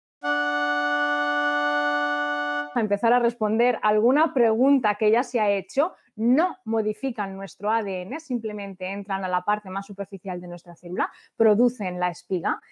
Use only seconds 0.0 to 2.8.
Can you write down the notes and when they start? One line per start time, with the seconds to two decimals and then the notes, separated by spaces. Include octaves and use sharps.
0.24 D4 F#5